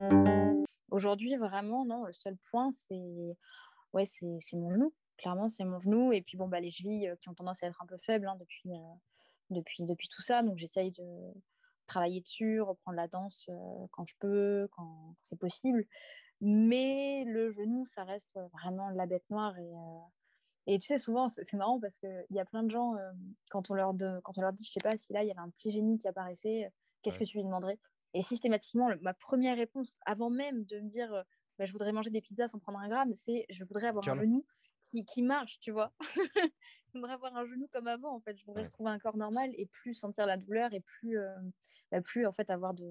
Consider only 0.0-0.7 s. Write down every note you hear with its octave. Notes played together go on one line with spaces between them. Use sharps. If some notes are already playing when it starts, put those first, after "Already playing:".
Already playing: G3
G2
G#3